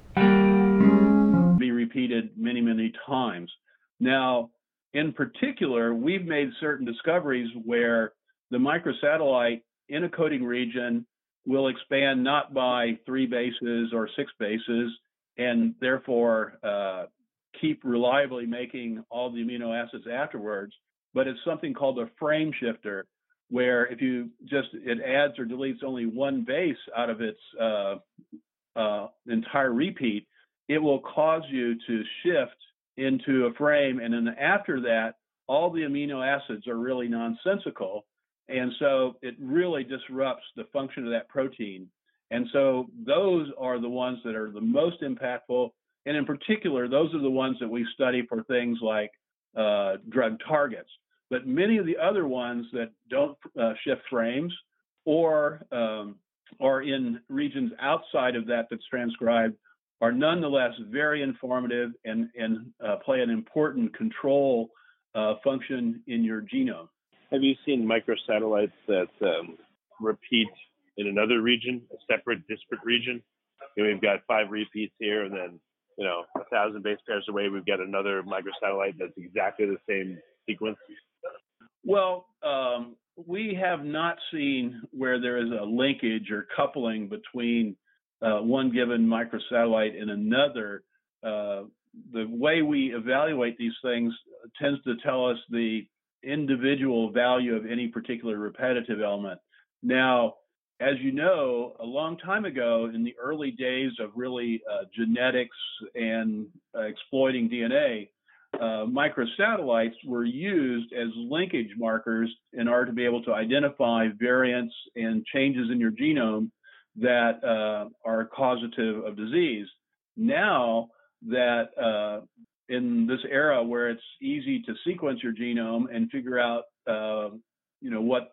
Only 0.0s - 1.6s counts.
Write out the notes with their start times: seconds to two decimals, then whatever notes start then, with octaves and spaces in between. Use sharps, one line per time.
0.17 G3 A#3 F#5 G5
0.80 G#3 C#4 G#4
1.34 F3